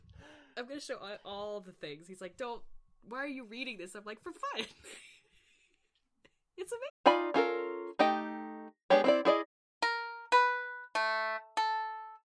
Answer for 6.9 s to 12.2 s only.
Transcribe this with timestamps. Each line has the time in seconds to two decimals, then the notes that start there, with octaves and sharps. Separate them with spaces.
7.06 D#4 F4 D5 G#5 B5
7.34 C#4 F4 A4 A#4
7.99 A3 D#4 G4 D#5 G5
8.90 G#3 B3 D4 G4 C#5
9.04 C4 E4 D5
9.25 E4 G#4 D5 D#5
9.82 A#4
10.32 B4
10.95 A3
11.57 A4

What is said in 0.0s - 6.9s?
I'm gonna show all, all the things. He's like, don't. Why are you reading this? I'm like, for fun. it's